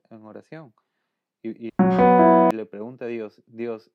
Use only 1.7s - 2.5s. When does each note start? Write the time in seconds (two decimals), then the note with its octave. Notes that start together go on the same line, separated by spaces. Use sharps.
1.79 F#3
1.98 B3
2.19 E4